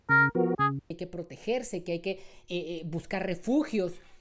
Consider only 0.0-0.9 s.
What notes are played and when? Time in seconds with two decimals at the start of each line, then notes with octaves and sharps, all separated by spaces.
0.09 C#3 A#4
0.35 F3 B3 F#4 A#4
0.59 C#3 G#4